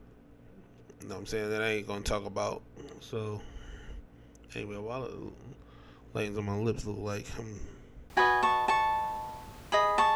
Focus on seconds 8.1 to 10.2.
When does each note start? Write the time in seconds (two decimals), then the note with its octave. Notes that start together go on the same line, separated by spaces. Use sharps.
8.17 F#4 B4 D#5 G#5 B5
8.43 A5 C#6
8.68 A5 C#6
9.72 G#4 D#5 B5 D#6
9.98 A5 C#6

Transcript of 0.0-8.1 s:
You know what I'm saying? That I ain't gonna talk about. So, anyway, while lightens on my lips look like I'm